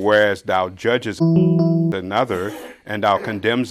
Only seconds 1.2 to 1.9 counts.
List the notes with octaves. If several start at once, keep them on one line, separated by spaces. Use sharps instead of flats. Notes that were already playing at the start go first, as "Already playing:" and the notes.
Already playing: E3 E4
F#3
E4